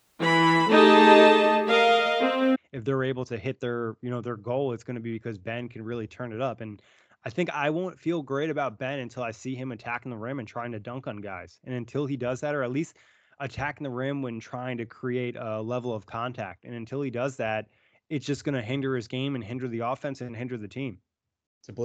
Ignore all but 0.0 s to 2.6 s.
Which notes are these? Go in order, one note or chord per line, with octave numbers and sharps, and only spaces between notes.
E3 B5
A3 D#4 G4 G#4 D#5 A5
A#4 D#5 F5
C4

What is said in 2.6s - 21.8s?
if they're able to hit their you know their goal, it's going to be because Ben can really turn it up. And I think I won't feel great about Ben until I see him attacking the rim and trying to dunk on guys. And until he does that, or at least attacking the rim when trying to create a level of contact. And until he does that, it's just going to hinder his game and hinder the offense and hinder the team. Simple